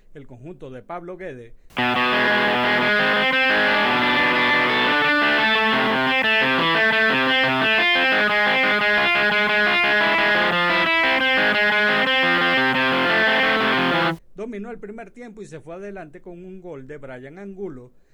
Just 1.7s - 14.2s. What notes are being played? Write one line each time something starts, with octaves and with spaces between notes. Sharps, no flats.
B2
B2
G#3
B2
B2
G#3
G#3
C4
C4
C4
G#3
D4
B2
D4
B2
D4
B2
A4
D4
D4
A3
A4
A3
C3
C3
C4
A3
C3
E3
A3
A3
C3
C4
C3
A3
F4
C4
G#3
G#3
C4
G#3
G#3
F4
G#3
G#3
G#3
F4
G#3
E4
G#3
F3
F3
E4
E4
C4
C4
G#3
G#3
G#3
C4
C4
F3
C4
C3
C3
F3
A3
C4
A3
C3
F3
E3